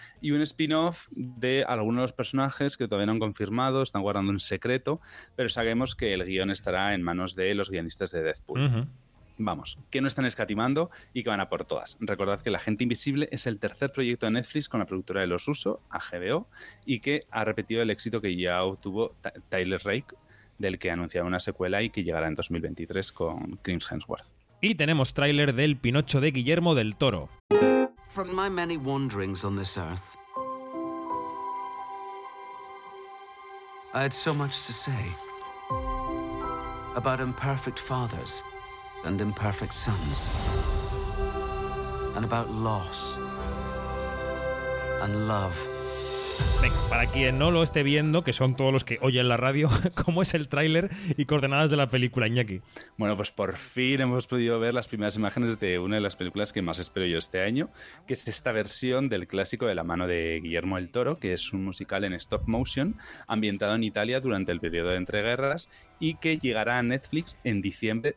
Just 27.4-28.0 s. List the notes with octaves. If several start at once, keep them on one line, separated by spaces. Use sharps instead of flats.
C4 F4 G#4 A#4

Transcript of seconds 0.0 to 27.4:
y un spin-off de algunos de los personajes que todavía no han confirmado, están guardando en secreto, pero sabemos que el guion estará en manos de los guionistas de Deadpool. Vamos, que no están escatimando y que van a por todas. Recordad que La Gente Invisible es el tercer proyecto de Netflix con la productora de los rusos, HBO, y que ha repetido el éxito que ya obtuvo Tyler Rake, del que ha anunciado una secuela y que llegará en 2023 con Chris Hemsworth. Y tenemos tráiler del Pinocho de Guillermo del Toro.